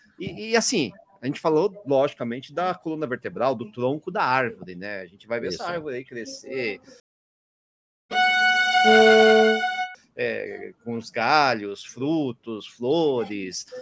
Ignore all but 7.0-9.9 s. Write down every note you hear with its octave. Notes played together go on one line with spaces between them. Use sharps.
F#5
A3